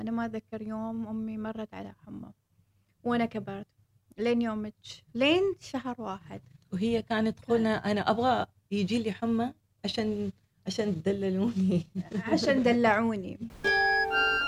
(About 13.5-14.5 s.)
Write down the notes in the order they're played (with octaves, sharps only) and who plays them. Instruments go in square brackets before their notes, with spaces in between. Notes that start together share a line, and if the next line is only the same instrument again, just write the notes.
[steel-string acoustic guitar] G4 A4 G5 [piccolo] G#6
[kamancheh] F6 [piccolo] G6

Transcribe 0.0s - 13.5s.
أنا ما أتذكر يوم أمي مرت على حمى وأنا كبرت. لين يومك. لين شهر واحد. وهي كانت تقول أنا أبغى يجي لي حمى عشان عشان تدللوني. عشان دلعوني.